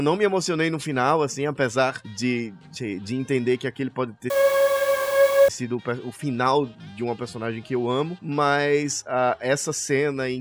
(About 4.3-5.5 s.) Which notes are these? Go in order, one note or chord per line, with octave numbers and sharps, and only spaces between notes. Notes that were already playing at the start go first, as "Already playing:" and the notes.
Already playing: C#5
C#5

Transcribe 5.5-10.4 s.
sido o, o final de uma personagem que eu amo, mas ah, essa cena em